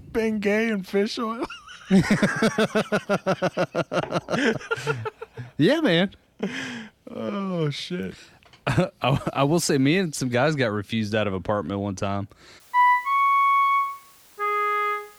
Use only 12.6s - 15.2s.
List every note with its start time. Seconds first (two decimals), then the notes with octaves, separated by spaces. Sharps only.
12.74 B5
13.06 C#6
14.39 G#4